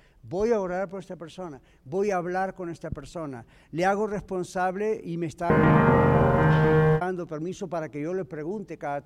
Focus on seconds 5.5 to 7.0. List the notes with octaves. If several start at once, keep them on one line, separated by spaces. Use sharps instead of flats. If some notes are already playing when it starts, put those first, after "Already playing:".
Already playing: F1 D#3 F#3 G#3 A#3
D#3 A#3
F1
D#2
D#3
D#3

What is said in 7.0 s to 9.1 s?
dando permiso para que yo le pregunte cada